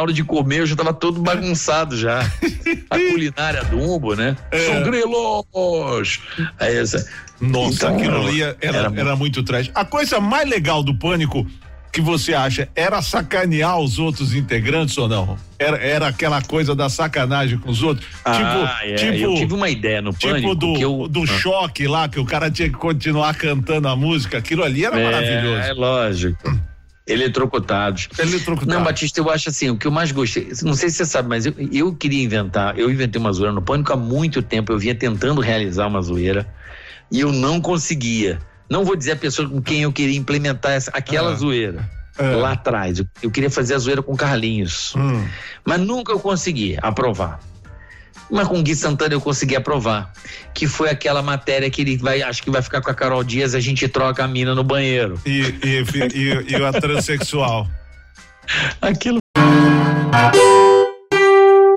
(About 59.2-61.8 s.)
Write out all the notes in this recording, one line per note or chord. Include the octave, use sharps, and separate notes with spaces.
E2 D3
A#2
G4 B4
G4